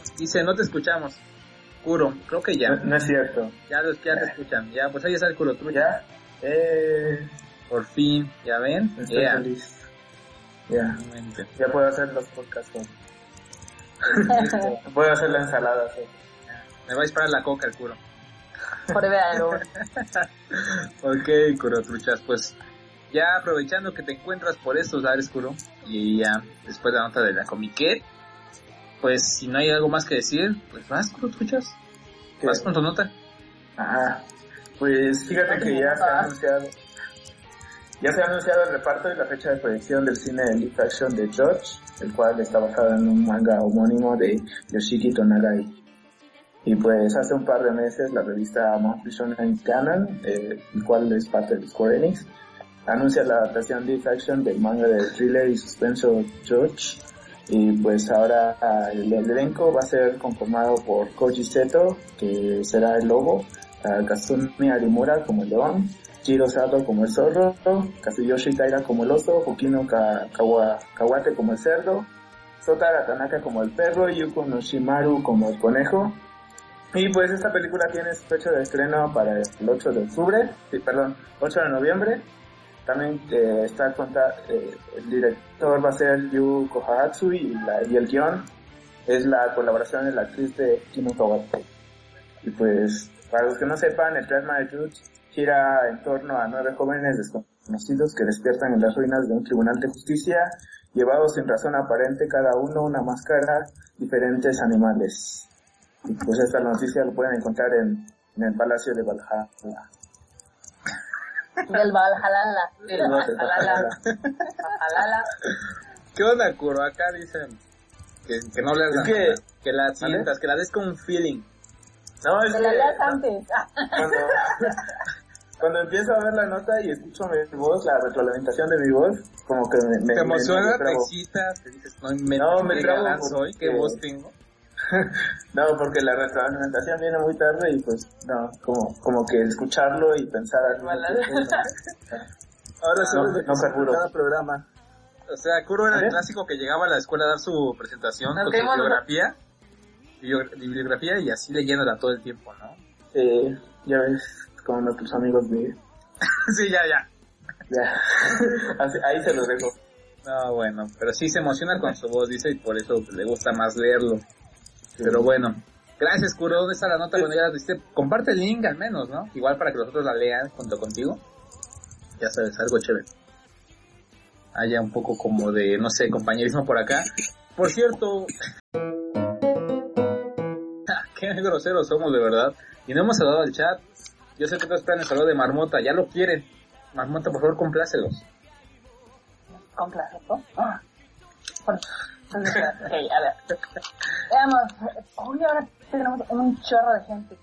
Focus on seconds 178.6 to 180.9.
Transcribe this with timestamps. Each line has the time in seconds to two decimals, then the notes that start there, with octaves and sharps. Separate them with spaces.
178.74 E3
179.15 G#2 D4
179.42 C#4
179.55 E3
179.69 C4
179.96 G#2 B3
180.38 E3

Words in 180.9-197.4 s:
qué groseros somos de verdad. Y no hemos saludado al chat. Yo sé que todos están en el saludo de Marmota, ya lo quieren. Marmota, por favor, complácelos. Clásico. Ah. Por- Ok, a ver. Veamos. Hoy ahora tenemos un chorro de gente.